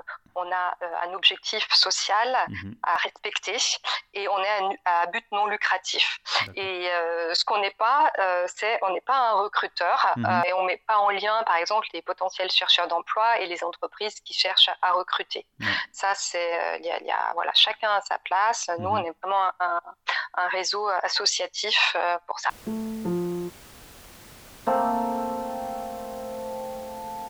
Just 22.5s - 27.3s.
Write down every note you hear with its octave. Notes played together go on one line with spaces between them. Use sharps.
A3
F3
A3 A#3 C4 A4